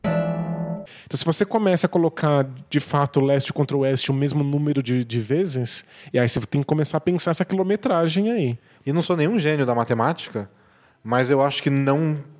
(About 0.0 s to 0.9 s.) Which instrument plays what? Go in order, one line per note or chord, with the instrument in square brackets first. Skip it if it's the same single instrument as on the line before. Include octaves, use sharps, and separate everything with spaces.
[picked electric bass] E3 F3 G#3 [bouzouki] D4 E5